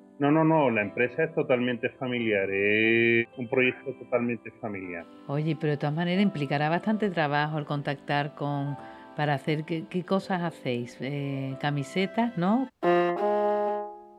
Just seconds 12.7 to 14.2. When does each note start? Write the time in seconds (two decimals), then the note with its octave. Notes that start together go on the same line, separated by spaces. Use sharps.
12.84 F3
13.20 G#3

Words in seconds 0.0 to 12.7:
No, no, no, la empresa es totalmente familiar, es un proyecto totalmente familiar. Oye, pero de todas maneras implicará bastante trabajo el contactar con para hacer qué, cosas hacéis, eh, camisetas, ¿no?